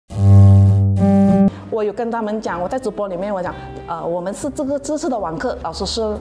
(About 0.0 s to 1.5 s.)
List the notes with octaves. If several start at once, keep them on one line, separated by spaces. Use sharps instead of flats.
G2
G3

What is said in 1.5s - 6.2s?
我有跟他们讲，我在直播里面我讲，呃，我们是这个这次的网课，老师是